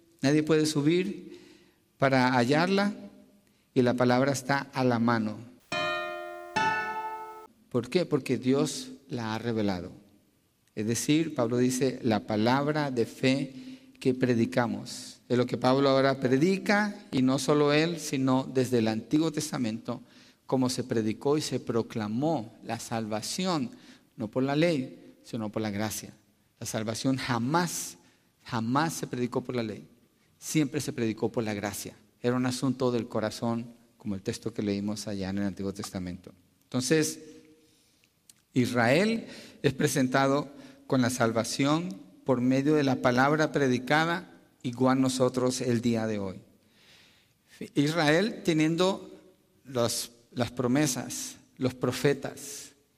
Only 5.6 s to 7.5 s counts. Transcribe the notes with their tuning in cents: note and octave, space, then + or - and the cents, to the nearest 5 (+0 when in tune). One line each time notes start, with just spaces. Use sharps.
F4 +0 D#5 -25
A4 -25 F#5 +0 A5 +0